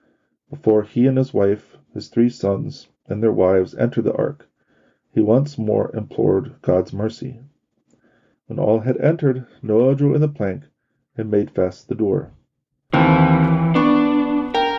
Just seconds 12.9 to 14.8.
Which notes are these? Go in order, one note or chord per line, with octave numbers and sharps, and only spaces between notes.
D#2 E3 C4
B3 D4 C#6
A#4 G5